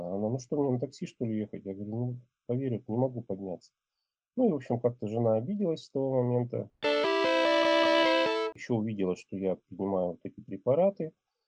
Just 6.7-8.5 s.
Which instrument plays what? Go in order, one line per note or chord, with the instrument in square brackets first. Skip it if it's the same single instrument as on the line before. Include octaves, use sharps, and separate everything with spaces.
[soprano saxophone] D4 [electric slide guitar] A4
[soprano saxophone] E4 [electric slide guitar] G4
[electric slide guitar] C5
D5
D5
D5
C5
A4